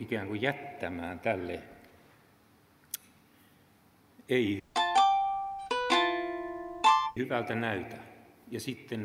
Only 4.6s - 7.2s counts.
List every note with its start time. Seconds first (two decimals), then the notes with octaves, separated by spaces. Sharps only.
4.76 F4 A5
4.95 G5 D6
5.71 B4
5.90 E4 F4 A5
6.84 A5 C6 D6